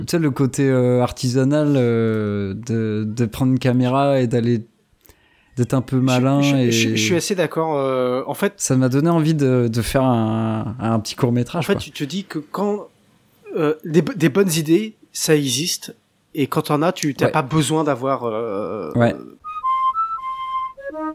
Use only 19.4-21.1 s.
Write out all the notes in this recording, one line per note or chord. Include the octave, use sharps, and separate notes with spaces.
D#6
C6
E6
C6
C#5
D#4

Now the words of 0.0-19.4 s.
Tu sais, le côté artisanal de, de prendre une caméra et d'aller. D'être un peu malin. je, je- et je- je suis assez d'accord. euh, en fait, Ça m'a donné envie de, de faire un, un petit en court-métrage. fait, quoi. tu te dis que quand euh, des, des bonnes idées, ça existe, et quand t'en as, tu t'as Ouais. pas besoin d'avoir euh, Ouais.